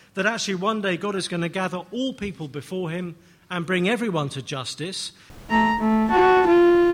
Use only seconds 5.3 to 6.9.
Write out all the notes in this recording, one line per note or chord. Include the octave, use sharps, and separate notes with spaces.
A3 A#5
A3
F#4 A5
F4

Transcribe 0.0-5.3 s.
that actually one day God is going to gather all people before him and bring everyone to justice.